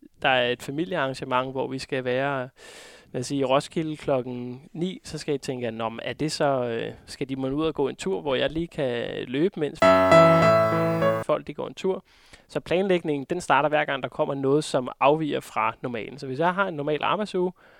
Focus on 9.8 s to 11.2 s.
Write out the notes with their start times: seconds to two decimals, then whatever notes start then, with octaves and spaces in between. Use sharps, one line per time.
9.82 F#2 E5
10.11 E3 E5
10.42 A2 E5
10.72 E3
11.02 A2 C#5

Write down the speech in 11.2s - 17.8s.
folk de går en tur. Så planlægningen, den starter hver gang, der kommer noget, som afviger fra normalen. Så hvis jeg har en normal arbejdsuge,